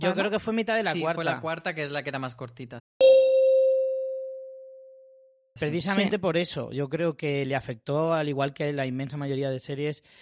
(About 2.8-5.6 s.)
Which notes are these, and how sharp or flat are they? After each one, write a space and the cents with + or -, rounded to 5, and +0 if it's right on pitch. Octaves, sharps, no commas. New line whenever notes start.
C5 +15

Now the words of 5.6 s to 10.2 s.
Precisamente por eso. Yo creo que le afectó, al igual que la inmensa mayoría de series,